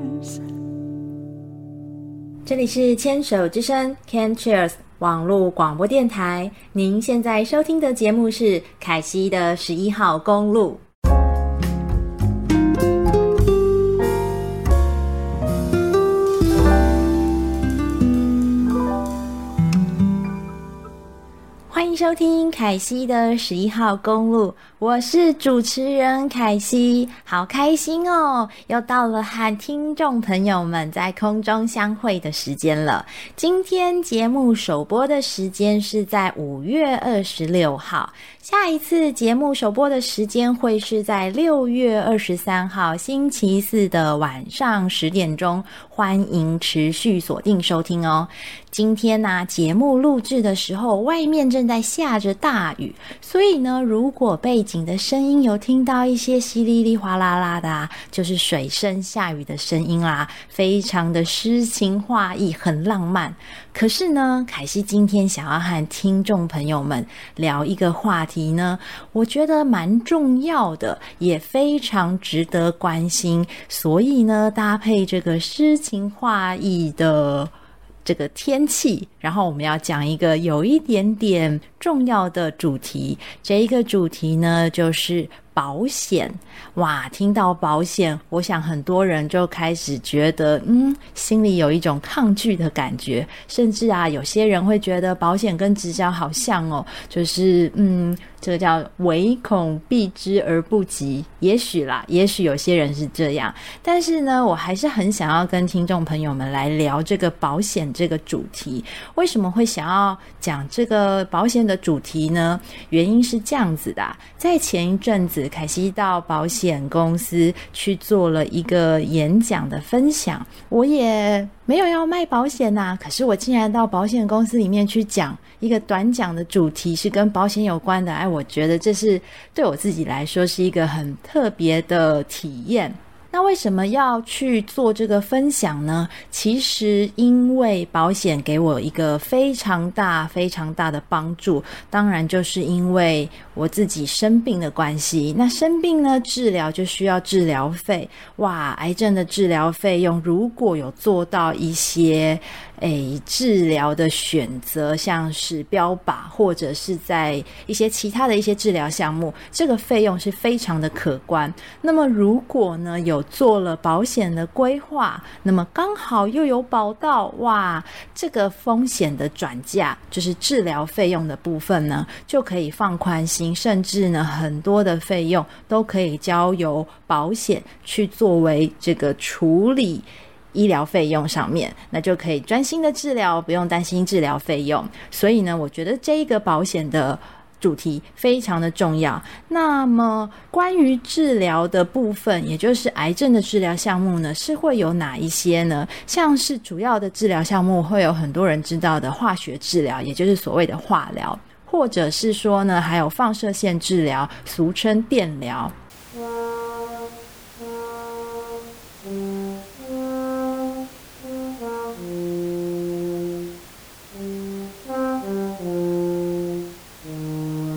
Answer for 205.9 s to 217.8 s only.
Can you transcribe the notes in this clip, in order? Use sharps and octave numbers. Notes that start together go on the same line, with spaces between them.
A#3
A#3
G3
C4
C4
A#3
F3
G3
C4
G3
F3
D#3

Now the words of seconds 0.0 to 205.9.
这里是牵手之声，Can cheers 网络广播电台。您现在收听的节目是凯西的十一号公路。迎收听凯西的十一号公路，我是主持人凯西，好开心哦！又到了和听众朋友们在空中相会的时间了。今天节目首播的时间是在五月二十六号。下一次节目首播的时间会是在六月二十三号星期四的晚上十点钟，欢迎持续锁定收听哦。今天呢、节目录制的时候，外面正在下着大雨，所以呢，如果背景的声音有听到一些淅沥沥、哗啦啦的，啊，就是水声下雨的声音啦，非常的诗情画意，很浪漫。可是呢，凯西今天想要和听众朋友们聊一个话题呢，我觉得蛮重要的，也非常值得关心。所以呢，搭配这个诗情画意的这个天气，然后我们要讲一个有一点点重要的主题。这一个主题呢，就是。保险哇，听到保险，我想很多人就开始觉得，嗯，心里有一种抗拒的感觉，甚至啊，有些人会觉得保险跟直销好像哦，就是嗯，这个叫唯恐避之而不及，也许啦，也许有些人是这样，但是呢，我还是很想要跟听众朋友们来聊这个保险这个主题。为什么会想要讲这个保险的主题呢？原因是这样子的，在前一阵子。凯西到保险公司去做了一个演讲的分享，我也没有要卖保险呐，可是我竟然到保险公司里面去讲一个短讲的主题是跟保险有关的，哎，我觉得这是对我自己来说是一个很特别的体验。那为什么要去做这个分享呢？其实因为保险给我一个非常大、非常大的帮助，当然就是因为我自己生病的关系。那生病呢，治疗就需要治疗费。哇，癌症的治疗费用如果有做到一些。诶，治疗的选择像是标靶，或者是在一些其他的一些治疗项目，这个费用是非常的可观。那么，如果呢有做了保险的规划，那么刚好又有保到，哇，这个风险的转嫁就是治疗费用的部分呢，就可以放宽心，甚至呢很多的费用都可以交由保险去作为这个处理。医疗费用上面，那就可以专心的治疗，不用担心治疗费用。所以呢，我觉得这一个保险的主题非常的重要。那么，关于治疗的部分，也就是癌症的治疗项目呢，是会有哪一些呢？像是主要的治疗项目，会有很多人知道的化学治疗，也就是所谓的化疗，或者是说呢，还有放射线治疗，俗称电疗。